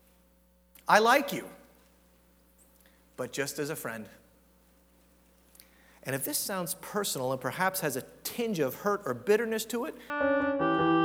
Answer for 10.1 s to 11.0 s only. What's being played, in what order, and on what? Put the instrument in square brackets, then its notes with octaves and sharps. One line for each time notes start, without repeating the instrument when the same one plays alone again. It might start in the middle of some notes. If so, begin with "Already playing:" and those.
Already playing: [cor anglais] D4
[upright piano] C#4
C#4
[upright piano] E3 [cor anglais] G4
[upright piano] E3